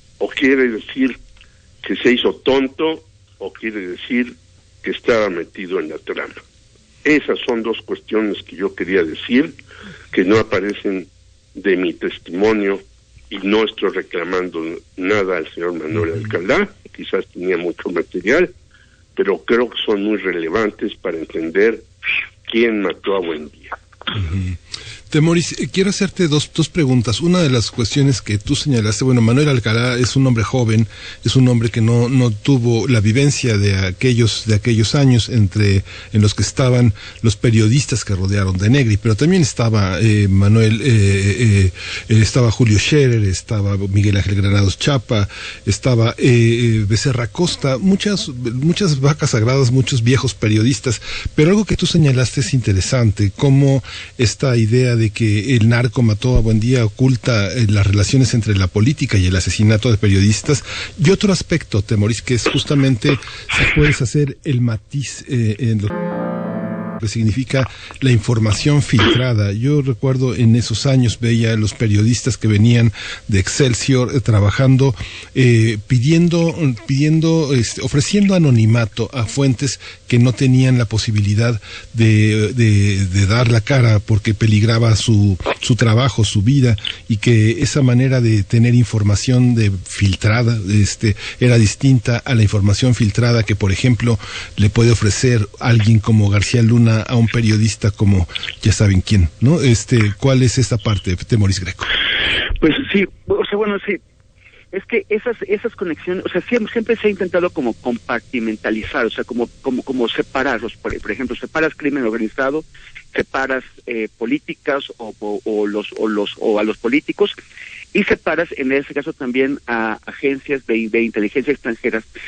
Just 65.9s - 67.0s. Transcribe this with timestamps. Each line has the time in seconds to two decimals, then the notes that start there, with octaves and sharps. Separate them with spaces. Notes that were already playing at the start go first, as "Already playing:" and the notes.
Already playing: F3 G#3
66.11 A#1
66.44 A2